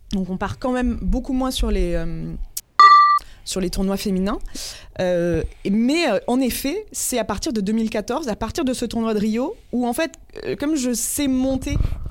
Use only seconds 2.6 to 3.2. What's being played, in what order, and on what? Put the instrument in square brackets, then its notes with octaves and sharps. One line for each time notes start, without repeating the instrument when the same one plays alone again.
[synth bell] D6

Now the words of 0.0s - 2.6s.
Donc on part quand même beaucoup moins sur les, euh,